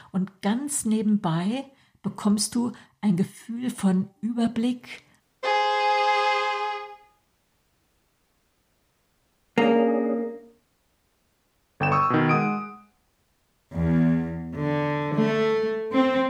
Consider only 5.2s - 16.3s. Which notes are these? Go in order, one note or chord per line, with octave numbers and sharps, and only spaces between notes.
G#4 C5
A#3 C#4 D4 G#4
G1 D3 G5 G6 E7
C#6 D#6 E6
B2 D#3
G#3 F#5 D#6 D7
E2
D3
A3
C4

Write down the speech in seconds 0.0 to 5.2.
und ganz nebenbei bekommst du ein Gefühl von Überblick,